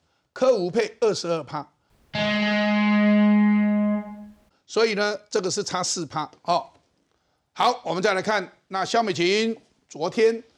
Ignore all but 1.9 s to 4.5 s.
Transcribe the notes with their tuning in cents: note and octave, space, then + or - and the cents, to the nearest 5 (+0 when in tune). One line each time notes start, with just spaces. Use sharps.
G#3 +10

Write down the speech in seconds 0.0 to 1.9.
柯吴配二十二趴，